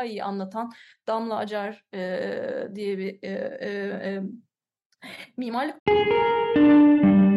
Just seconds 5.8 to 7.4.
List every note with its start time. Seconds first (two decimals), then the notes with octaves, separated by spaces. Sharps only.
5.88 G#4
6.11 A#4
6.56 D4
7.03 G3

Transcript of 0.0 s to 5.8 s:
iyi anlatan Damla Acar e, diye bir e, e, e, mimarlık